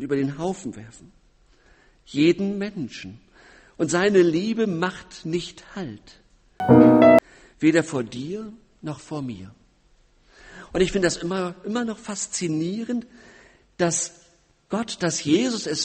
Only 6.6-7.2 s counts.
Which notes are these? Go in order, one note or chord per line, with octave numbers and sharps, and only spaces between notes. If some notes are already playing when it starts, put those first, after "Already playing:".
Already playing: F#5
B2 A#3 D#4
E5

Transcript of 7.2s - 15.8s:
Weder vor dir noch vor mir. Und ich finde das immer, immer noch faszinierend, dass Gott, dass Jesus es